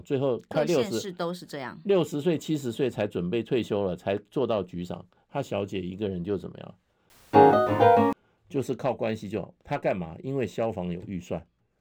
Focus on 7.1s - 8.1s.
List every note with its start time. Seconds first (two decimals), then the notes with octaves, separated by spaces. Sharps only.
7.33 D#3 F#3 A#3 C#4 D4 G#4
7.49 F#4 D#5
7.66 F2 D3 D#4
7.80 A#4 B4 F5 G5
7.96 A#3 C#4